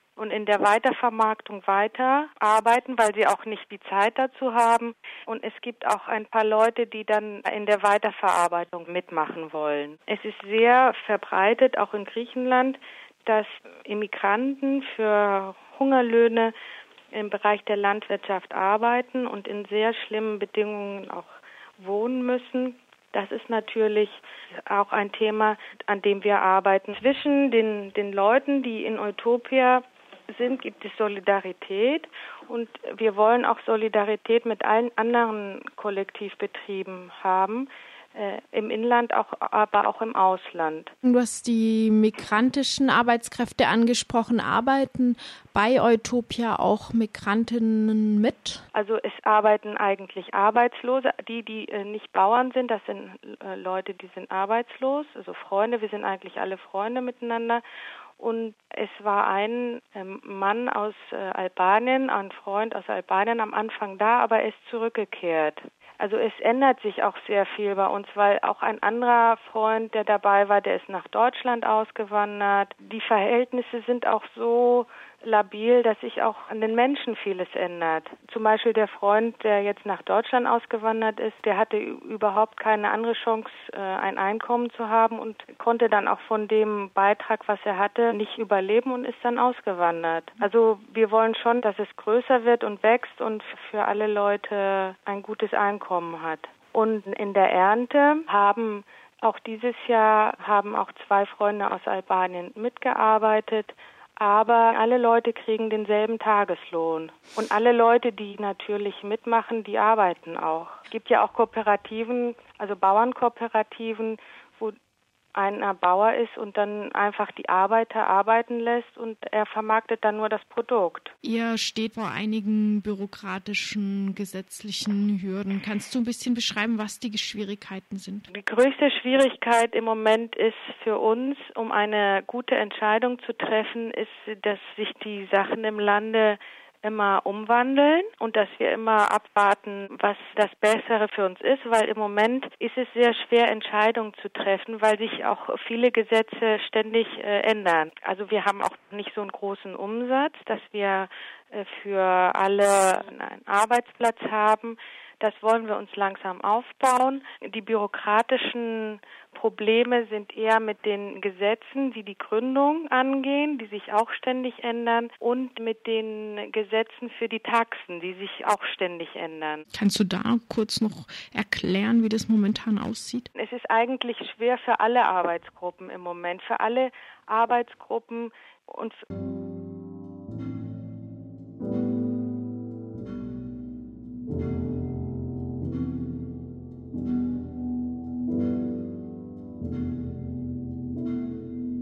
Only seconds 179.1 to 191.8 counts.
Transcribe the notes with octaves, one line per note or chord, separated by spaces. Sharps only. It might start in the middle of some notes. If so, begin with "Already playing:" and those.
Already playing: G2 F3 C4
A1 A2 F3 C4
A2 G3 B3
B1 B2 G3
F1 E2 D3 A3
F2 C3 E3 B3
E2 B2 G3 D4
G2 F3 B3 E4 A4
F1 E2 B2 A3
B2 A3 E4